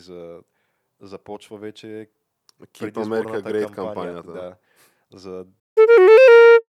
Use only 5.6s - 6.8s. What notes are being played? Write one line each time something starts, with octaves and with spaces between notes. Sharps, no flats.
A4
A#4
F#4
A4
C5
A#4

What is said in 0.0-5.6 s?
за... Започва вече Keep America Great кампания, кампанията. Да, за